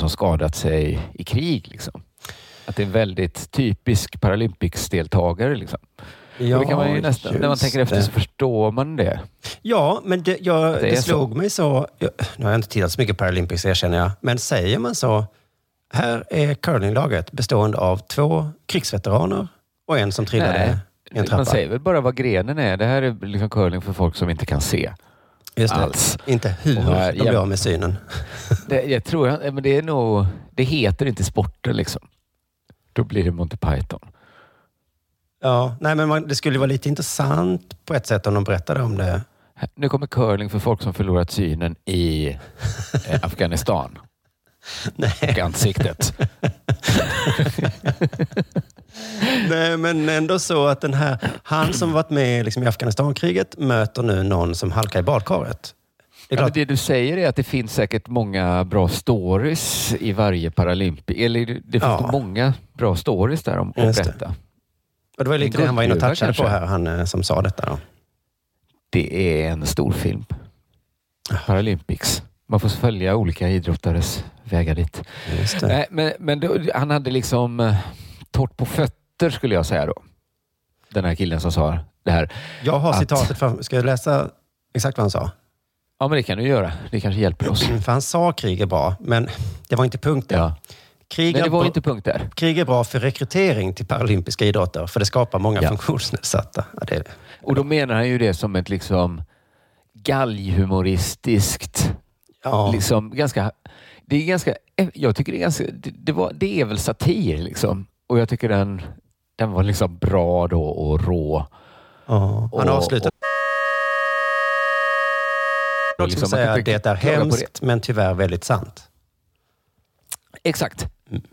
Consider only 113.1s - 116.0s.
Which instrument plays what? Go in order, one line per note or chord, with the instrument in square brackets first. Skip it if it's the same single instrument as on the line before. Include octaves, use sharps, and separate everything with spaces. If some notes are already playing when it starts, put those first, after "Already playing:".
[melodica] C#5 D#5